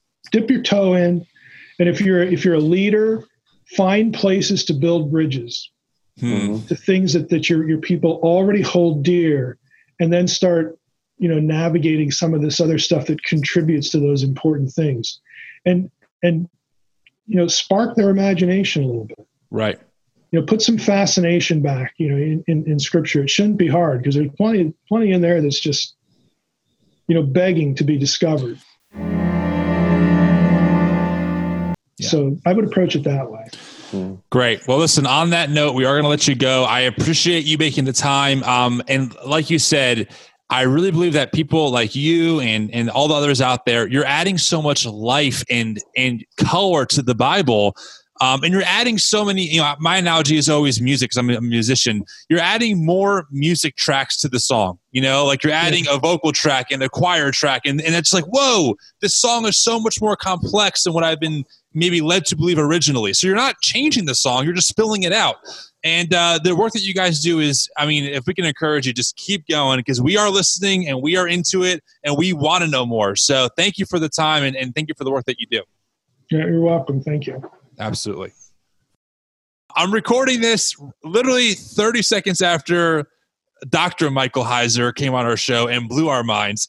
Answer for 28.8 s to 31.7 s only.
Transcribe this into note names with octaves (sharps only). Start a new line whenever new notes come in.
E2 F3 G#3 D4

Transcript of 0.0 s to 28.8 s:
Dip your toe in. And if you're if you're a leader, find places to build bridges mm-hmm. to things that, that your your people already hold dear and then start you know navigating some of this other stuff that contributes to those important things and and you know spark their imagination a little bit right you know put some fascination back you know in, in, in scripture it shouldn't be hard because there's plenty plenty in there that's just you know begging to be discovered